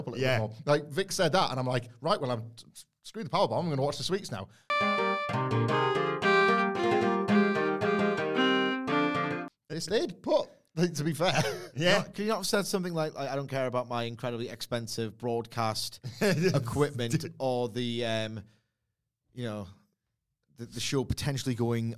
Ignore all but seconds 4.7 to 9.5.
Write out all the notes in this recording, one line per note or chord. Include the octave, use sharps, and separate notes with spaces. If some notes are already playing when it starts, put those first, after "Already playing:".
Already playing: D5
G#3 C4
G3 A#3
F3
C3 D#3
A#2 D3
C3 D#3 G#4
D3 F3
F3 G#3 G4
G3 A#3
C4 F4
A#3
G#3 C4
G3 A#3
F3 G#3 G4
D#3 G3
F3 G#3 G4
F3 G#3
D#3 G3
C4
D3 F3 D4
D3 F3
F3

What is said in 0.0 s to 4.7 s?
up a little Yeah. bit more. Like Vic said that, and I'm like, right, well, I'm screw the power bomb. I'm going to watch the sweets now.